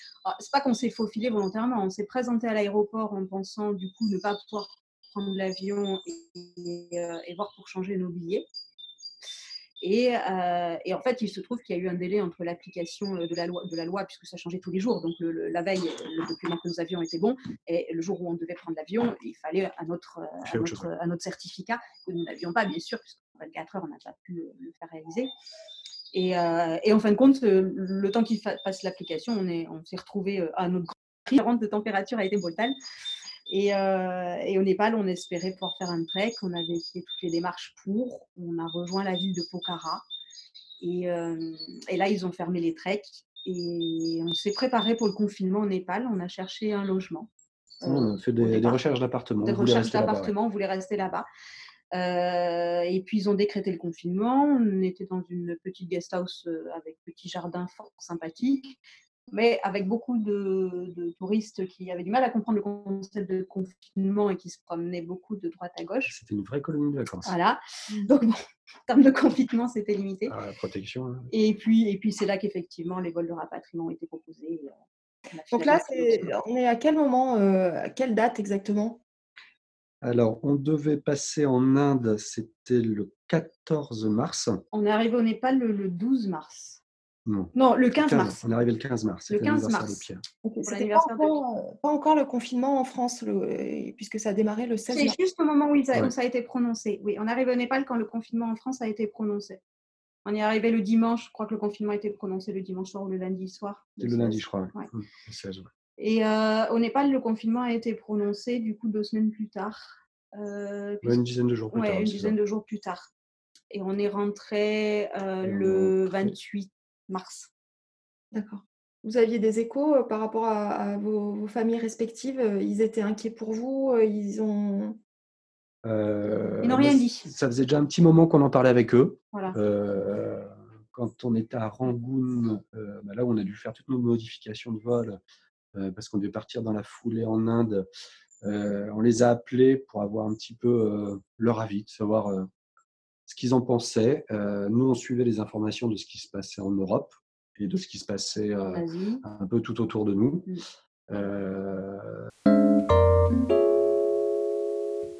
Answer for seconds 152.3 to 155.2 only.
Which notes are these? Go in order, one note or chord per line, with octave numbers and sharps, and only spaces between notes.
G#3 C#4 D4 C5 E5
F2 A#4 D5 A#5 C6 D6
A#3 C4
F4 G#4 C#5 E5